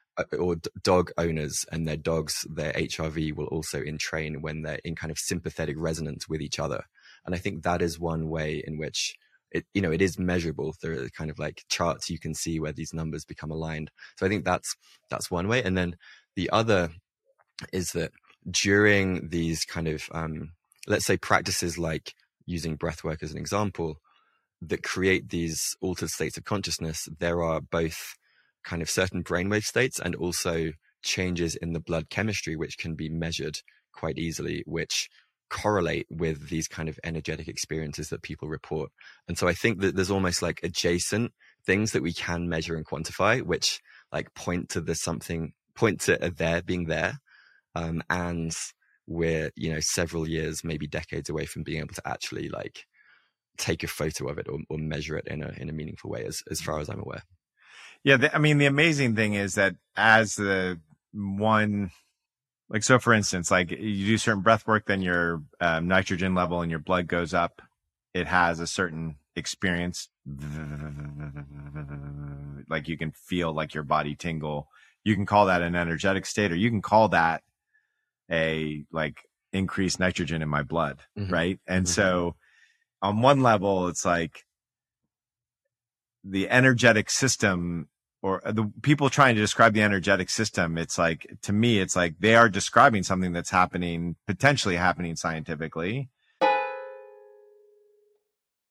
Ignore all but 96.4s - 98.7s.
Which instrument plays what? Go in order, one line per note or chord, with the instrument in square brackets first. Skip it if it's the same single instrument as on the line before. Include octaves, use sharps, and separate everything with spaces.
[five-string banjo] G#4 A4 B4 [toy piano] C5 G#5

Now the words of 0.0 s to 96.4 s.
uh, or dog owners and their dogs, their HRV will also entrain when they're in kind of sympathetic resonance with each other. And I think that is one way in which it, you know, it is measurable. There are kind of like charts you can see where these numbers become aligned. So I think that's, that's one way. And then the other is that during these kind of, um, let's say practices like using breath work as an example that create these altered states of consciousness, there are both kind of certain brainwave states and also changes in the blood chemistry, which can be measured quite easily, which correlate with these kind of energetic experiences that people report. And so I think that there's almost like adjacent things that we can measure and quantify, which like point to the something, point to there being there. Um, and we're, you know, several years, maybe decades away from being able to actually like take a photo of it or, or measure it in a, in a meaningful way as, as far as I'm aware. Yeah. The, I mean, the amazing thing is that as the one like, so for instance, like you do certain breath work, then your um, nitrogen level in your blood goes up. It has a certain experience. Like you can feel like your body tingle. You can call that an energetic state or you can call that a like increased nitrogen in my blood. Mm-hmm. Right. And mm-hmm. so on one level, it's like the energetic system or the people trying to describe the energetic system, it's like, to me, it's like they are describing something that's happening, potentially happening scientifically.